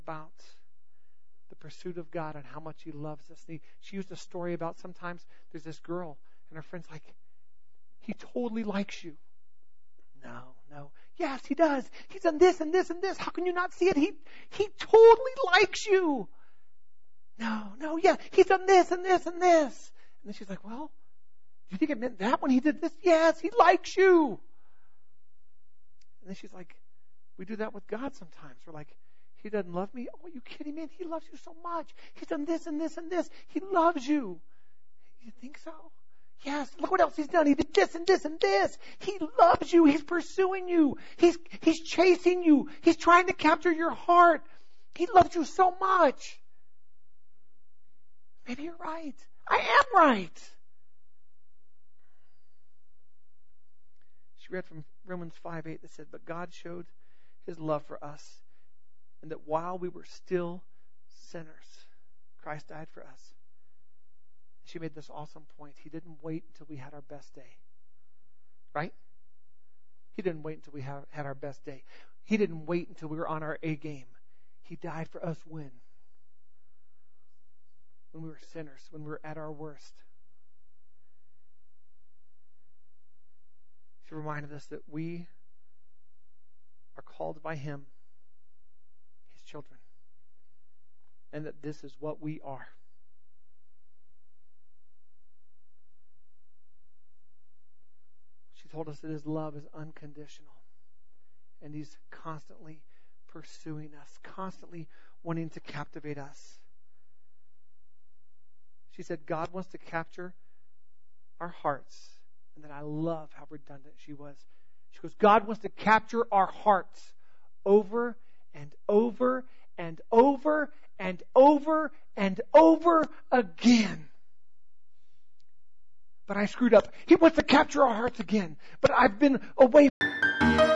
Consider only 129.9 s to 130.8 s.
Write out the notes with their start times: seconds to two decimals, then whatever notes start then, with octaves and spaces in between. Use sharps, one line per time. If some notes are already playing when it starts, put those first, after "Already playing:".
130.01 A6
130.22 G6
130.41 D#2
130.58 D#5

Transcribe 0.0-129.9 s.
about the pursuit of God and how much He loves us. He, she used a story about sometimes there's this girl and her friend's like, He totally likes you. No, no. Yes, he does. He's done this and this and this. How can you not see it? He, he totally likes you. No, no, yeah, he's done this and this and this. And then she's like, well, do you think it meant that when he did this? Yes, he likes you. And then she's like, we do that with God sometimes. We're like, he doesn't love me? Oh, are you kidding me? He loves you so much. He's done this and this and this. He loves you. You think so? Yes, look what else he's done. He did this and this and this. He loves you. He's pursuing you. He's, he's chasing you. He's trying to capture your heart. He loves you so much. Maybe you're right. I am right. She read from Romans 5 8 that said, But God showed his love for us, and that while we were still sinners, Christ died for us. She made this awesome point. He didn't wait until we had our best day. Right? He didn't wait until we had our best day. He didn't wait until we were on our A game. He died for us when? When we were sinners, when we were at our worst. She reminded us that we called by Him, His children, and that this is what we are. She told us that His love is unconditional. And He's constantly pursuing us, constantly wanting to captivate us. She said, God wants to capture our hearts. And then I love how redundant she was. She goes, God wants to capture our hearts over and over and over and over and over again but I screwed up. He wants to capture our hearts again. But I've been away